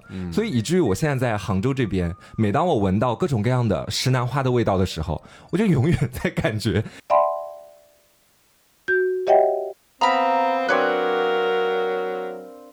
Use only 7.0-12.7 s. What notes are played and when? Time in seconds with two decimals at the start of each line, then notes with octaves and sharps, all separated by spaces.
7.10 D5 E5 F#5 G#5 B5 C6
8.88 F#4 G6
9.27 G4 C#5 D#5 E5 F#5 G5
10.01 B3 C4 F5 A#5 B5
10.68 F#3 C4 D4 A#4 B4 C#5 D5